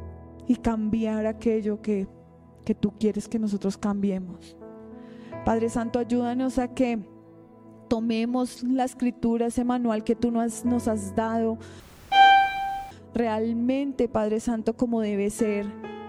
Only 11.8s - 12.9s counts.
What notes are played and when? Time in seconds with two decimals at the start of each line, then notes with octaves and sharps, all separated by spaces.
12.12 G5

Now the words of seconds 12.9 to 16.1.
realmente, Padre Santo, como debe ser